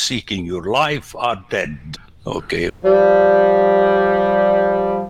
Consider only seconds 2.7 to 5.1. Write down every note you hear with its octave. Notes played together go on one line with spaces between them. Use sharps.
F3 G3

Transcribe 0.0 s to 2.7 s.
seeking your life are dead. Okay,